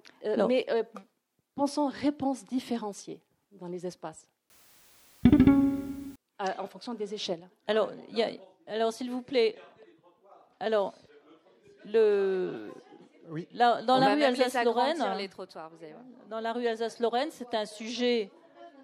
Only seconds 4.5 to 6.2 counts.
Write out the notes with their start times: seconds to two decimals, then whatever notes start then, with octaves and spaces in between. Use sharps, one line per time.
5.25 B3
5.32 D4
5.40 C4
5.47 C#4